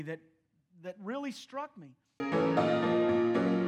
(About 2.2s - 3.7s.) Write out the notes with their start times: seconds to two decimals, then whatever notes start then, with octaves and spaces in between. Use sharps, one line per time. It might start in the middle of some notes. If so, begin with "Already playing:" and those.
Already playing: C#3 G#4 A#4
2.32 E3 A3 C#4
2.57 A#2 D#4 F4
2.82 F3 A#3
3.09 A#2
3.34 F#3 A#3 C#4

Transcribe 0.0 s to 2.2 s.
that, that really struck me.